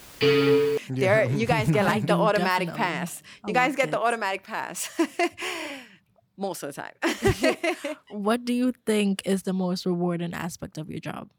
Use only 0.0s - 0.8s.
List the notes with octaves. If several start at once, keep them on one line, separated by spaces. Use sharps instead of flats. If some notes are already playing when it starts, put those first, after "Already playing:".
C#3 A4
A4